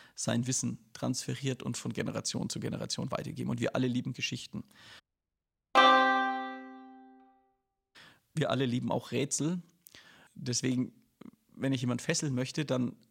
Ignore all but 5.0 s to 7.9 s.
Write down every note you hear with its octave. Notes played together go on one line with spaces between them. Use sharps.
C4 G4